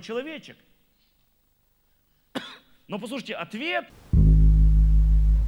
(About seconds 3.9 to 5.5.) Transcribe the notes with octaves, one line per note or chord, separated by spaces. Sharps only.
G#1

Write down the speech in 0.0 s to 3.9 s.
человечек. Но послушайте, ответ